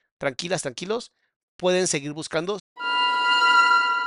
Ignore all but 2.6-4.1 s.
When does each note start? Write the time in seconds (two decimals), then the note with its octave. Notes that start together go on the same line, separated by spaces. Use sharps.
2.81 B5 F6